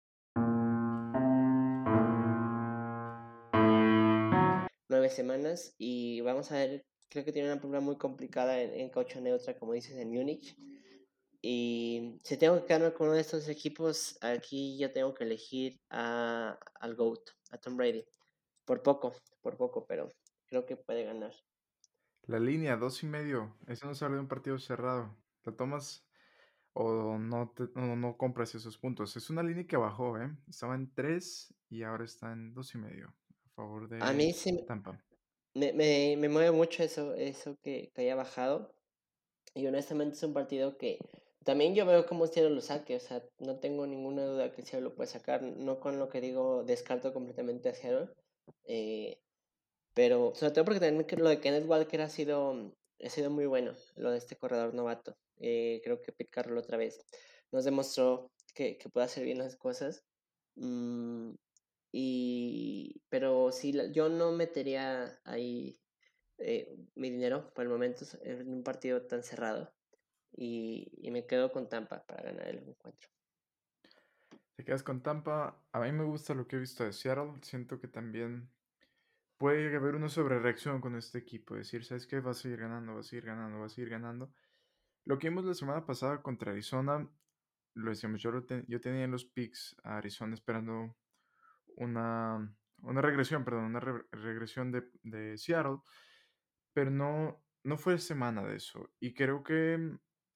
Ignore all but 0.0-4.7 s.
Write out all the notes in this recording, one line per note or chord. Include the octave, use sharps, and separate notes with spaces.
A#2
C3
A2
A#2
A2
F#3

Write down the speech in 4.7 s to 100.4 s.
nueve semanas. Y vamos a ver, creo que tiene una prueba muy complicada en, en caucho neutra, como dices, en Múnich. Y si tengo que quedarme con uno de estos equipos, aquí ya tengo que elegir a, al GOAT, a Tom Brady. Por poco, por poco, pero creo que puede ganar. La línea, dos y medio. Eso no sale de un partido cerrado. ¿La tomas o no, no, compras esos puntos? Es una línea que bajó, ¿eh? Estaba en tres y ahora está en dos y medio. A favor de a mí sí Tampa. Me, me, me mueve mucho eso, eso que, que, haya bajado. Y honestamente es un partido que también yo veo cómo Cielo lo saque. O sea, no tengo ninguna duda que Cielo lo puede sacar. No con lo que digo descarto completamente a Seattle eh, Pero sobre todo porque también lo de Kenneth Walker ha sido, ha sido muy bueno, lo de este corredor novato. Eh, creo que Pete Carroll otra vez nos demostró que, que puede hacer bien las cosas. Mm, y, pero sí, yo no metería ahí eh, mi dinero por el momento en un partido tan cerrado. Y, y, me quedo con Tampa para ganar el encuentro. Te quedas con Tampa. A mí me gusta lo que he visto de Seattle. Siento que también puede haber una sobrereacción con este equipo. Decir, ¿sabes qué? Va a seguir ganando, va a seguir ganando, va a seguir ganando. Lo que vimos la semana pasada contra Arizona, lo decíamos, yo, yo tenía en los picks a Arizona esperando una, una regresión, perdón, una regresión de, de, Seattle, pero no, no fue semana de eso. Y creo que